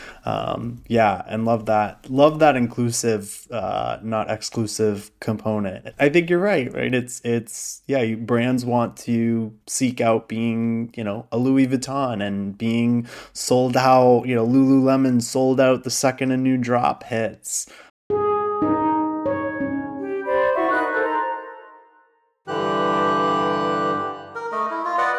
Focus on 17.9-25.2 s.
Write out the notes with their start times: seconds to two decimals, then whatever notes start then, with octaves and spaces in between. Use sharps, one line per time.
18.10 G#4
18.62 D#4
19.26 C#5
19.60 C#4
19.98 G4
20.25 C5 D5 B5
20.55 E4 F#4 E5 C#6
20.70 D#4 A#4 B5 F#6
20.91 A4 A#4 C5
21.04 A#5 C6
22.48 G2 D3 E3 G4 F#6
24.35 A#4
24.52 A3 D#5
24.71 E4
24.85 F4
24.98 B4 D5 D#5 F#5